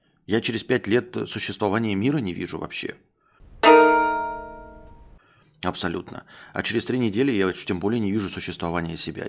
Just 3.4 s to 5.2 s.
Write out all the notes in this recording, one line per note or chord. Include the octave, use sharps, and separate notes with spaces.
A3 D#4 A#4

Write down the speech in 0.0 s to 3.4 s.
Я через пять лет существования мира не вижу вообще.